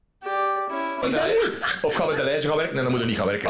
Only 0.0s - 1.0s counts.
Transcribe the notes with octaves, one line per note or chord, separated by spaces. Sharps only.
G4 D5
C#4 E4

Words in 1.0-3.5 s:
we de, of gaan we de lijstje gaan werken? Nee, dan moeten we niet gaan werken.